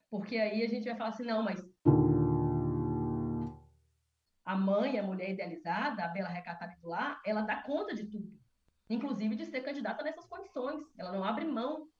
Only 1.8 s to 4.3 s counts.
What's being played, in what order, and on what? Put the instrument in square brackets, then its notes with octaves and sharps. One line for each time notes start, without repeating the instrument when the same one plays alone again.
[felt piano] D#2 A#2 D3